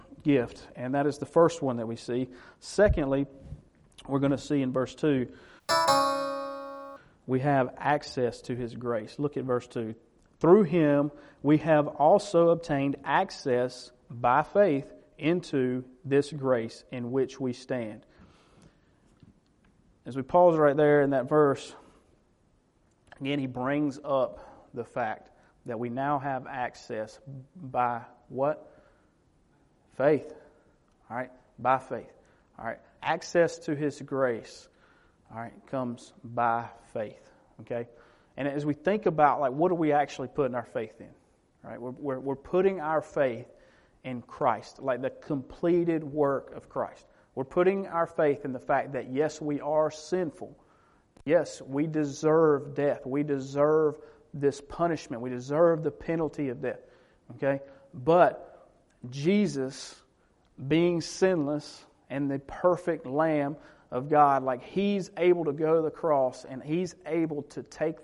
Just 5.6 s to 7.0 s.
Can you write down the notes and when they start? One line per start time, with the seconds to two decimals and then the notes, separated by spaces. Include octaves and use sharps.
5.69 D4 E4
5.88 C#4 D#4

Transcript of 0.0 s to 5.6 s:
gift, and that is the first one that we see. Secondly, we're going to see in verse 2,